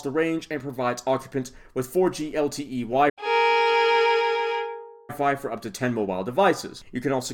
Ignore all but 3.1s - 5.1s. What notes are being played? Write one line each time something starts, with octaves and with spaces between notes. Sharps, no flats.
G#4 A#4